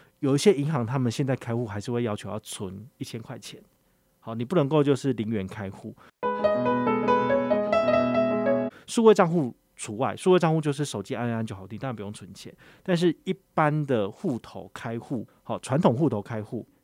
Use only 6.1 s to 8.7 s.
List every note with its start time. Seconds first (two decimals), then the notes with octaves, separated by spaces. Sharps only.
6.23 G#3 B4
6.39 G#3 D#5
6.55 B2
6.65 B4
6.71 B2
6.86 G#3 A4
7.03 G#3 B4
7.19 B2
7.30 B2 C#5
7.50 G#3 D#5
7.67 G#3
7.72 E5
7.83 B2 D#5
7.93 E5
7.98 B2
8.14 G#3 E5
8.31 G#3
8.46 B2 C#5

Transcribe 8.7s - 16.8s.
数位账户除外，数位账户就是手机按一按就好，你当然不用存钱。但是一般的户头开户，好，传统户头开户。